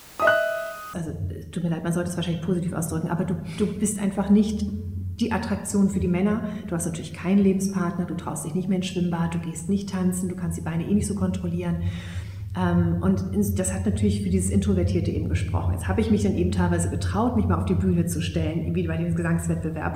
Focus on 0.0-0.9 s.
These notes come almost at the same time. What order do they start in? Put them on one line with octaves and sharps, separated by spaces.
D#6 E5 D#5 F#6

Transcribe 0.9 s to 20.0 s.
Also tut mir leid, man sollte es wahrscheinlich positiv ausdrücken, aber du, du bist einfach nicht die Attraktion für die Männer. Du hast natürlich keinen Lebenspartner, du traust dich nicht mehr ins Schwimmbad, du gehst nicht tanzen, du kannst die Beine eh nicht so kontrollieren. Ähm, und das hat natürlich für dieses Introvertierte eben gesprochen. Jetzt habe ich mich dann eben teilweise getraut, mich mal auf die Bühne zu stellen, wie bei diesem Gesangswettbewerb.